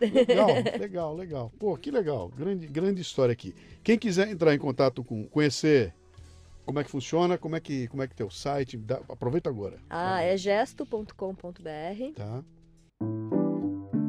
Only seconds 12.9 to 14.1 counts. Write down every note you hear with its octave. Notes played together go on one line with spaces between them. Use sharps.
A2
E3 G3 B3 D4
G2
D3 A3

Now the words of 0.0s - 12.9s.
Legal, legal, legal. Pô, que legal. Grande, grande história aqui. Quem quiser entrar em contato com, conhecer como é que funciona, como é que, como é que tem o site, dá- aproveita agora. Ah, é gesto.com.br. Tá?